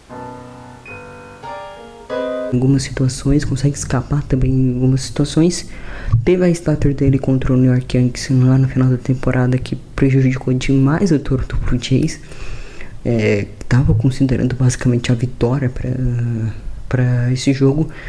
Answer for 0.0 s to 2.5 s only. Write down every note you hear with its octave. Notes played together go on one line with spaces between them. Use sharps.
F#2 B2 A5
G1 D#7
G#4 A#4 D5 G5
A#3
C4 G#4 B4 D#5